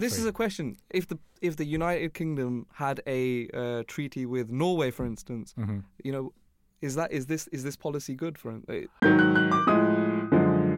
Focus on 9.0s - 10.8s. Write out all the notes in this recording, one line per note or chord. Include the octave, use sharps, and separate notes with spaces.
G#2 D#3 F#3 G6
F#6
F#6
D6
A2 F3 G#3 D#6
F#2 D3 F3 G#3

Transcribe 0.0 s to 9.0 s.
this is a question. If the if the United Kingdom had a uh, treaty with Norway, for instance, Mhm. you know, is that is this is this policy good for it?